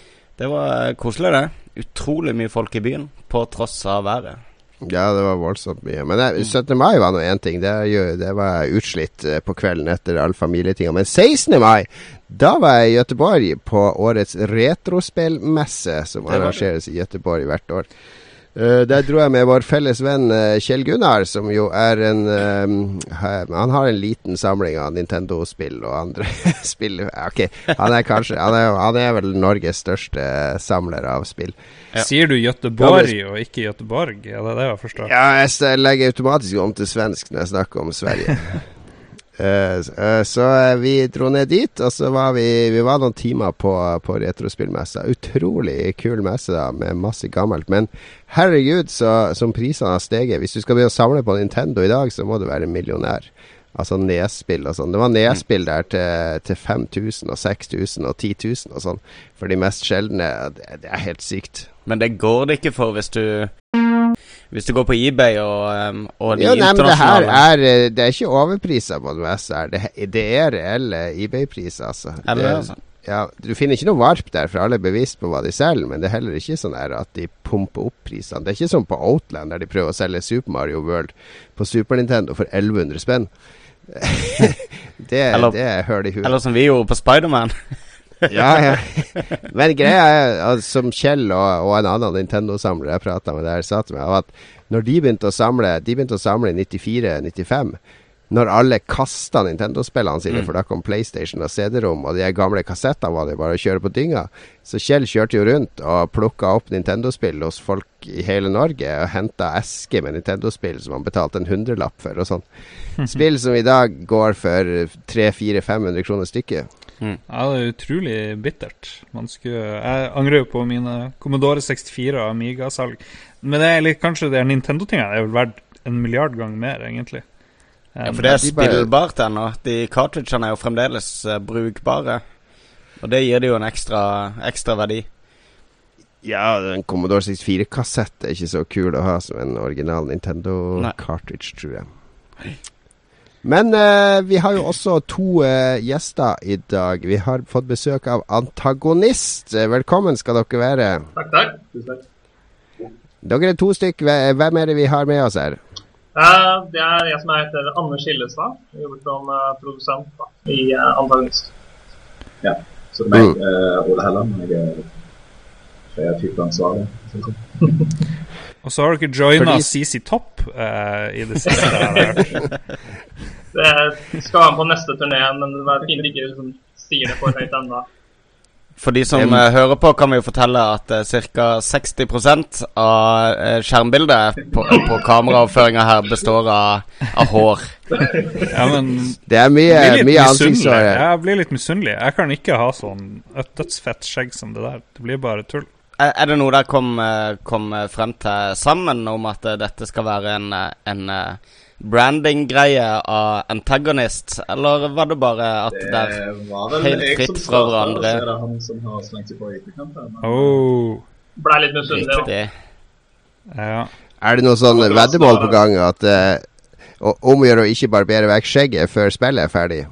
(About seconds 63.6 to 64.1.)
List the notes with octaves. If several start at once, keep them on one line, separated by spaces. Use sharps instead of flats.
A#3